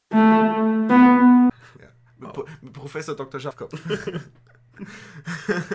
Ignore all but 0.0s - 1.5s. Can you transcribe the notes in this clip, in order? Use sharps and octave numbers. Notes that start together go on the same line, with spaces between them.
A3
B3